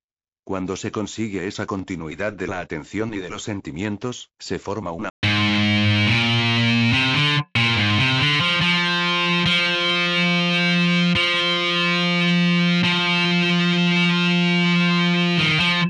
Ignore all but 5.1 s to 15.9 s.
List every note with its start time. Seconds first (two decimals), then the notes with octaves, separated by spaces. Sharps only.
5.24 G#2
6.07 A#2
6.93 C3
7.13 D3
7.56 A#2
7.77 G#2
7.98 C3
8.19 D3
8.40 F3
8.61 F3
9.46 F3
11.15 F3
12.84 F3
15.38 D#3
15.60 F3